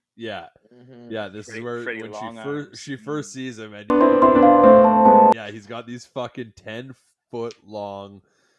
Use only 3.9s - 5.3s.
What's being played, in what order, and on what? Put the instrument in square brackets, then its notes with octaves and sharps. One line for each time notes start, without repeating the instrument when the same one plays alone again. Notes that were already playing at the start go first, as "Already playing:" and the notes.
Already playing: [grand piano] B3 D4 [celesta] C6
[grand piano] C4 E4 [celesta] C6
[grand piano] C4 E4 [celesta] C6
[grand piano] B3 D4
[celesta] F5
[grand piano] A3 C4 [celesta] C5
[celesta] A5
[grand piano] G#3 B3 [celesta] A5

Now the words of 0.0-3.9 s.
yeah, Mhm. yeah, this Freddy- is where Freddy when she Long first she first sees him, and